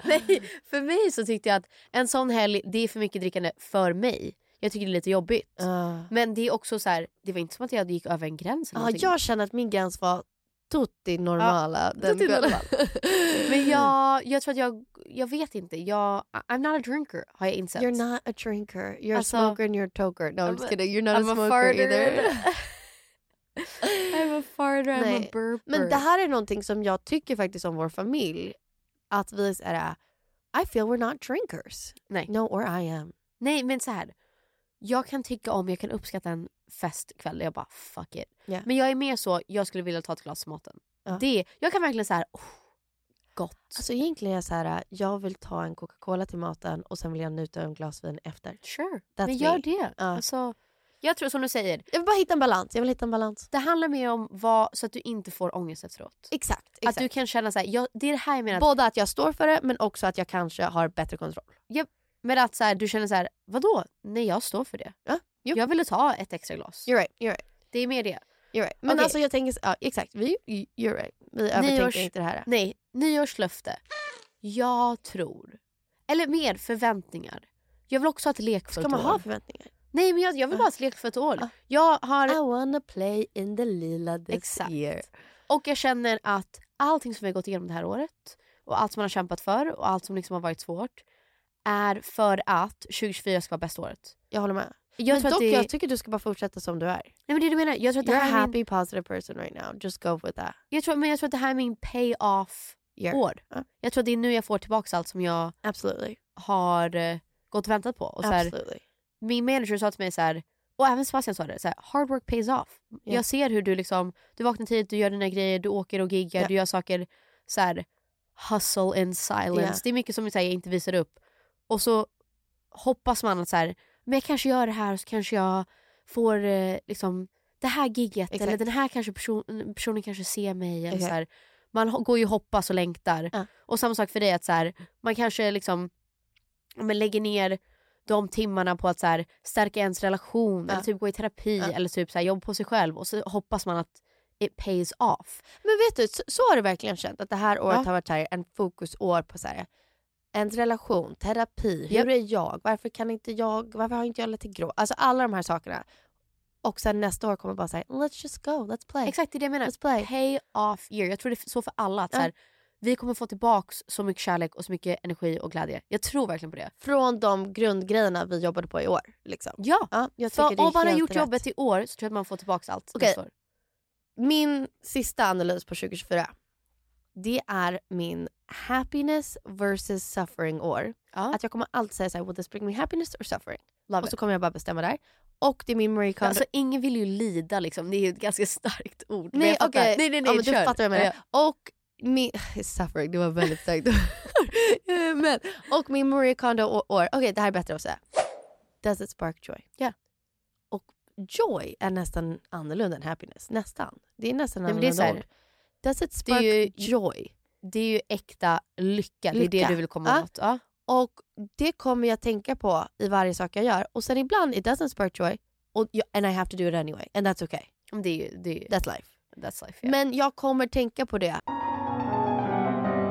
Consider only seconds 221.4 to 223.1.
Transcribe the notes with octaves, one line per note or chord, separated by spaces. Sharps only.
C#4 A#5
A#5
C#4
A5
B2 G#5
A5
G#3
A5
B2 G#5
G5
G3
F#5
C4 E5
G3 D#5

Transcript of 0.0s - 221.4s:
Nej, för mig så tyckte jag att en sån helg, det är för mycket drickande för mig. Jag tycker det är lite jobbigt. Men det är också så här, det var inte som att jag gick över en gräns eller någonting. jag känner att min gräns var tutti normala. Den tutti kvällen. normal. Men jag, jag tror att jag, jag vet inte, jag, I'm not a drinker har jag insett. You're not a drinker. You're Alltså- a smoker and you're a toker. No, I'm, I'm just a- kidding. You're not I'm a a smoker farter. either. I'm a farter, I'm a Nej. burper. Men det här är någonting som jag tycker faktiskt om vår familj. Att vi är I feel we're not drinkers. Nej. No, or I am. Nej men så här. Jag kan tycka om, jag kan uppskatta en festkväll där jag bara fuck it. Ja. Men jag är mer så, jag skulle vilja ta ett glas maten. Ja. Det, jag kan verkligen så här, oh, gott. Alltså egentligen är jag så här, jag vill ta en Coca-Cola till maten och sen vill jag njuta av en glas vin efter. Sure, That's men gör me. det. Ja. Alltså, jag tror som du säger, Jag vill bara hitta en balans. Jag vill hitta en balans. det handlar mer om vad, så att du inte får ångest efteråt. Exakt. Att exakt. du kan känna så här, jag, det är det här jag menar. Både att jag står för det men också att jag kanske har bättre kontroll. Japp, men att så här, du känner så här, vadå? Nej jag står för det. Ja, jo. Jag ville ta ett extra glas. You're right, you're right. Det är mer det. You're right. Men Okej. alltså jag tänker, ja exakt, vi, you're right. Vi övertänker inte det här. Nej, nyårslöfte. Jag tror, eller mer förväntningar. Jag vill också ha ett lekfullt Ska man år. ha förväntningar? Nej men jag, jag vill bara ha ett lekfullt år. Jag har... I wanna play in the lila this Exakt. year. Och jag känner att allting som vi har gått igenom det här året och allt som man har kämpat för och allt som liksom har varit svårt är för att 2024 ska vara bästa året. Jag håller med. Jag men tror att dock, det- jag tycker du ska bara fortsätta som du är. Nej men det det jag menar. Jag tror att det You're a här är happy min, positive person right now. Just go with that. jag tror, men jag tror att det här är min pay-off år. Ja. Jag tror att det är nu jag får tillbaka allt som jag Absolutely. har eh, gått och väntat på. Och så här, min manager sa till mig så här, och även Sebastian sa det, så här, hard work pays off. Ja. Jag ser hur du liksom, du vaknar tidigt, du gör dina grejer, du åker och giggar, Ja. du gör saker så här, hustle in silence. Ja. Det är mycket som här, jag inte visar upp. Och så hoppas man att så här, men jag kanske gör det här och så kanske jag får eh, liksom det här gigget Exakt. eller den här kanske person, personen kanske ser mig. Eller så här, man går ju och hoppas och längtar. Ja. Och samma sak för dig, att så här, man kanske liksom men lägger ner de timmarna på att så här, stärka ens relation Ja. eller typ gå i terapi Ja. eller typ så här, jobba på sig själv och så hoppas man att it pays off. Men vet du, så, så har du verkligen känt att det här året har varit så här, en fokusår på så här, ens relation, terapi, hur är jag, varför kan inte jag, varför har inte jag lite grå? Alltså alla de här sakerna. Och sen nästa år kommer bara säga let's just go, let's play. Exakt det är det jag menar. Let's play. Pay off year. Jag tror det är så för alla. Att Ja. så här, vi kommer få tillbaks så mycket kärlek och så mycket energi och glädje. Jag tror verkligen på det. Från de grundgrejerna vi jobbade på i år. Liksom. Ja, Ja, jag är om man har gjort rätt. jobbet i år så tror jag att man får tillbaks allt Okej. nästa år. Min sista analys på 2024. Det är min happiness versus suffering år. Ja. Att jag kommer alltid säga så här, will this bring me happiness or suffering? Love och så it. kommer jag bara bestämma där. Och det är min Marie Kondo. Alltså ingen vill ju lida liksom. Det är ju ett ganska starkt ord. Nej okej, Nej nej nej, ja, du fattar vad jag menar. Ja. Och min, suffering, det var väldigt starkt men, Och min Marie Kondo år, okej det här är bättre att säga. Does it spark joy? Ja. Och joy är nästan annorlunda än happiness. Nästan. Det är nästan Nej, men det är annorlunda så här- ord. Does it spark ju- joy? Det är ju äkta lycka. Det är Lycka. det du vill komma Ja. åt. Ja. Och det kommer jag tänka på i varje sak jag gör. Och sen ibland it doesn't spark joy. Och jag, and I have to do it anyway. And that's okay. Det är ju, det är ju, That's life. that's life. Yeah. Men jag kommer tänka på det.